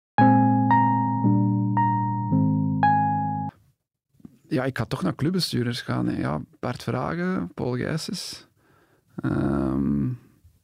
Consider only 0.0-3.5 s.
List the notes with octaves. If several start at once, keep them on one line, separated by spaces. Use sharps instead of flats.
A#2 G#3 C4 G#5
A#5
A#2 G3 D4
A#5
G#2 D#3 G#3 C4
G#5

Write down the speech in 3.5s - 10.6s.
Ja, ik ga toch naar clubbestuurders gaan. Hè. Ja, Bart Vragen, Paul Gijsens. Ehm,